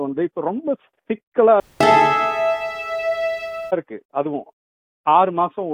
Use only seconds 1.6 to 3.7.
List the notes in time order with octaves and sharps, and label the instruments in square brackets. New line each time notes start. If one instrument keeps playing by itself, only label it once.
[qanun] G#4 A4 [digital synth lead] E5